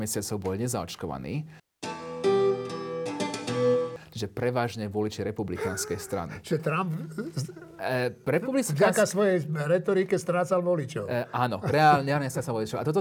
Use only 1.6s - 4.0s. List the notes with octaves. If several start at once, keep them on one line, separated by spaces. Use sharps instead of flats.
E2 E3 A3 A4
E2 B2 G3 G4
E2 E3
D2 D3 E3 E4
D3 D4
A3
E2 B2 E3 B3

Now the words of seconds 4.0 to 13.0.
čiže prevažne voliči republikánskej strany. Čiže Trump e, republikánska... vďaka svojej retorike strácal voličov. E, áno, reálne, reálne strácal voličov. A toto